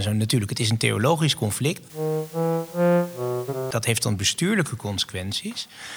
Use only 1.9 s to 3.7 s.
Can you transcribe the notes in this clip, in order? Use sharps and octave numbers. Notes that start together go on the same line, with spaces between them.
D#3
E3
F3
B2
C#3
C3